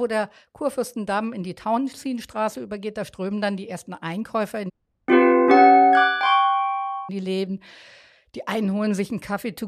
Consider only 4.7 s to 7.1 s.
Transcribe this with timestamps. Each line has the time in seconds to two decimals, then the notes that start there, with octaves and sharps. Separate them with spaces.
5.08 C4 F4 G4 B4
5.48 C#4 G4 F#5
5.93 D6 F#6 G#6
6.21 G5 C6 C#6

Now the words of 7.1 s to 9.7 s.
die Läden. Die einen holen sich einen Kaffee to